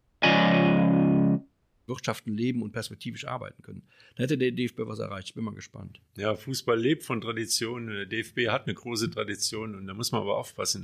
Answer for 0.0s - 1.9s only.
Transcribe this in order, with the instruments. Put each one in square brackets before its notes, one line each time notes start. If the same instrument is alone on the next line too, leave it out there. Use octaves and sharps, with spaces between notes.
[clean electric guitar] C#2 F3 C#4 D5 D#5 G#5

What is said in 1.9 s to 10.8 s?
wirtschaften, leben und perspektivisch arbeiten können. Da hätte der DFB was erreicht. Ich bin mal gespannt. Ja, Fußball lebt von Tradition. Der DFB hat eine große Tradition und da muss man aber aufpassen.